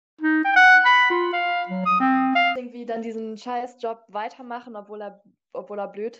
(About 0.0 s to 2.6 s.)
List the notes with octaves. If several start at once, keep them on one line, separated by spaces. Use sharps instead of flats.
D#4
G5
F#5
B5
F4
F5
F#3
D#6
C4
F5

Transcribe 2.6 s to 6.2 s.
irgendwie dann diesen Scheißjob weitermachen, obwohl er, obwohl er blöd